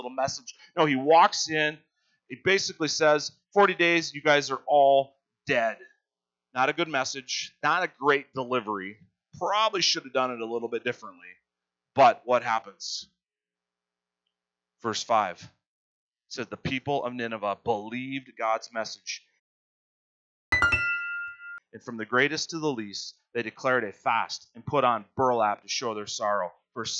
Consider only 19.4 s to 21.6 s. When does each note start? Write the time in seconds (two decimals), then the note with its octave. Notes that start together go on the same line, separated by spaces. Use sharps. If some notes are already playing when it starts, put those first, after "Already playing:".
20.52 B6
20.62 F6
20.72 E7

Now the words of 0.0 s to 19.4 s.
little message. No, he walks in. He basically says, 40 days, you guys are all dead. Not a good message. Not a great delivery. Probably should have done it a little bit differently. But what happens? Verse 5 says the people of Nineveh believed God's message,